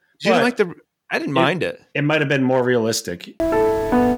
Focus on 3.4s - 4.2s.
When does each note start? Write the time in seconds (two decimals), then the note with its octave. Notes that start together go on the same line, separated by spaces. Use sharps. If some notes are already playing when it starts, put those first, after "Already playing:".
Already playing: E4
3.52 A4
3.92 B3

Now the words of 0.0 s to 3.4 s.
you didn't like the I didn't mind it. it might have been more realistic.